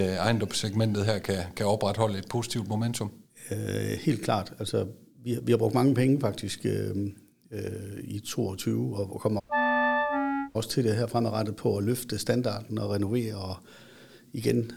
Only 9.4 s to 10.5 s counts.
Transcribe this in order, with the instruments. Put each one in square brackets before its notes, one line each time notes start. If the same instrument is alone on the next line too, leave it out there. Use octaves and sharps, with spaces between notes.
[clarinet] B3 [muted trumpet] D5 [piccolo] A5
[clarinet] C#4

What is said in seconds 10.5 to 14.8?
også til det her fremadrettet på at løfte standarden og renovere og igen